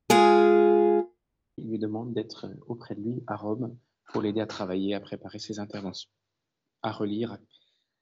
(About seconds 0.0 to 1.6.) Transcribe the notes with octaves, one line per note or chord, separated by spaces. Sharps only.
G#3 F4 G#4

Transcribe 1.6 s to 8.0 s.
il lui demande d'être auprès de lui à Rome pour l'aider à travailler, à préparer ses interventions, à relire,